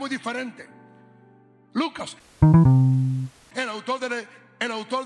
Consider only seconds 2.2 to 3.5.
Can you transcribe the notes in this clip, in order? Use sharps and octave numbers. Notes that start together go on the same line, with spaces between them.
D#3
E3
C3